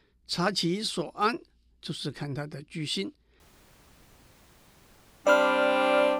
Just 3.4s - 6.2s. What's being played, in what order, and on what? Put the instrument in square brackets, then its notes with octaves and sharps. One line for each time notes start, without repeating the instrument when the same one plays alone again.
[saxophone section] G3 C4 D4 [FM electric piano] D5 B5 F6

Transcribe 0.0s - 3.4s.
察其所安，就是看他的居心。